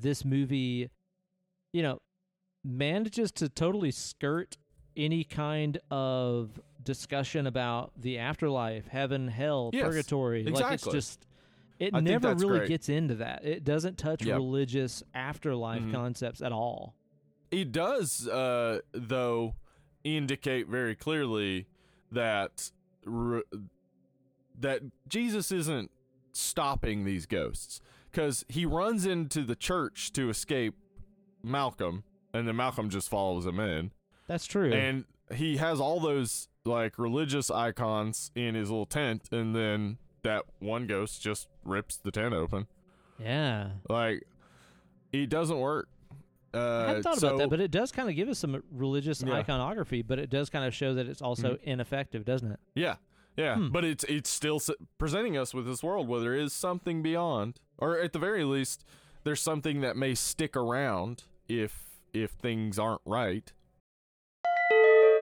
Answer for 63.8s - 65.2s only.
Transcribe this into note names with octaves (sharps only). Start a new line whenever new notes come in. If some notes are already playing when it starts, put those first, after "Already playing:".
F5
B6
A4
D#5
C#5